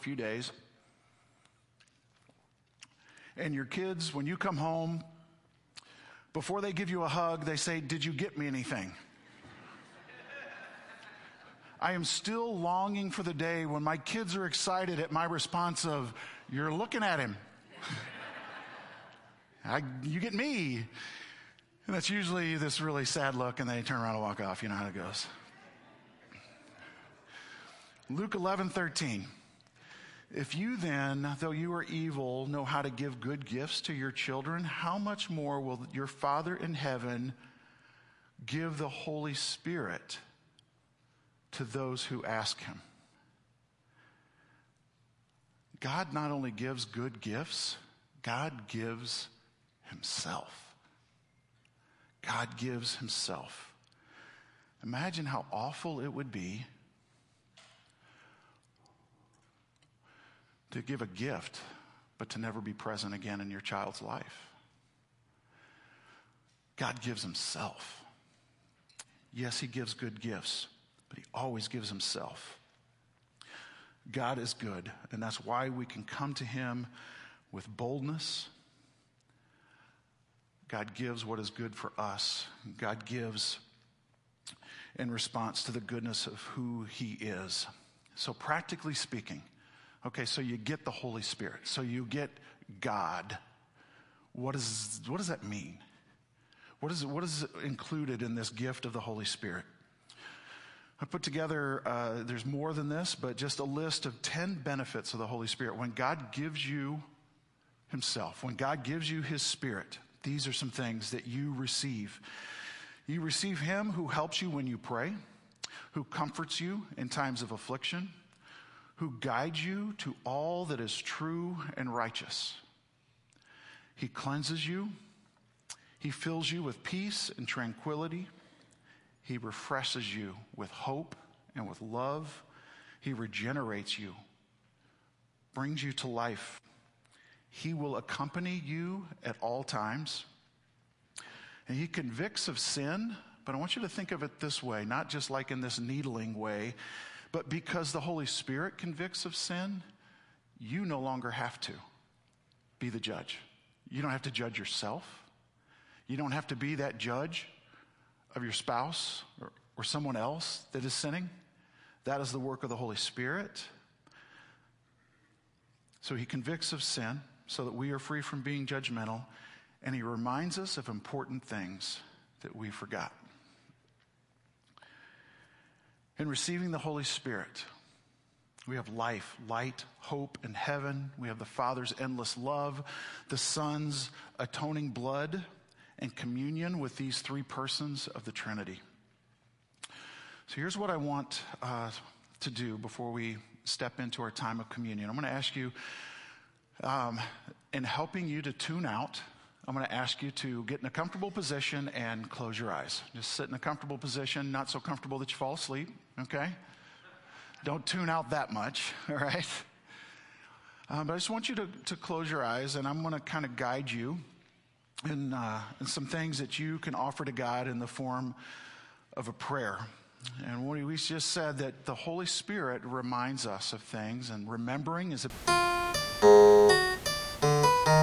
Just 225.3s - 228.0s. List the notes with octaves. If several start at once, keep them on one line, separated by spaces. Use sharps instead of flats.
F4
D5
G#2
F#4
D5
D3
B4
D#3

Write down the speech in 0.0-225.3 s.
few days? And your kids, when you come home, before they give you a hug, they say, Did you get me anything? I am still longing for the day when my kids are excited at my response of, You're looking at him. I, you get me. And that's usually this really sad look, and then they turn around and walk off. You know how it goes. Luke 11, 13. If you then, though you are evil, know how to give good gifts to your children, how much more will your Father in heaven give the Holy Spirit to those who ask him? God not only gives good gifts, God gives Himself. God gives Himself. Imagine how awful it would be to give a gift, but to never be present again in your child's life. God gives Himself. Yes, He gives good gifts, but He always gives Himself. God is good, and that's why we can come to Him with boldness God gives what is good for us. God gives in response to the goodness of who He is. So, practically speaking, okay, so you get the Holy Spirit, so you get God. What, is, what does that mean? What is, what is included in this gift of the Holy Spirit? I put together, uh, there's more than this, but just a list of 10 benefits of the Holy Spirit. When God gives you Himself, when God gives you His Spirit, these are some things that you receive. You receive Him who helps you when you pray, who comforts you in times of affliction, who guides you to all that is true and righteous. He cleanses you, He fills you with peace and tranquility. He refreshes you with hope and with love. He regenerates you, brings you to life. He will accompany you at all times. And He convicts of sin, but I want you to think of it this way not just like in this needling way, but because the Holy Spirit convicts of sin, you no longer have to be the judge. You don't have to judge yourself. You don't have to be that judge of your spouse or, or someone else that is sinning. That is the work of the Holy Spirit. So he convicts of sin so that we are free from being judgmental, and he reminds us of important things that we forgot. In receiving the Holy Spirit, we have life, light, hope, and heaven. We have the Father's endless love, the Son's atoning blood, and communion with these three persons of the Trinity. So here's what I want uh, to do before we step into our time of communion. I'm going to ask you, um, in helping you to tune out, I'm going to ask you to get in a comfortable position and close your eyes. Just sit in a comfortable position, not so comfortable that you fall asleep, okay? Don't tune out that much, all right? Um, but I just want you to, to close your eyes, and I'm going to kind of guide you in, uh, and some things that you can offer to God in the form of a prayer. And what we just said that the Holy Spirit reminds us of things, and remembering is a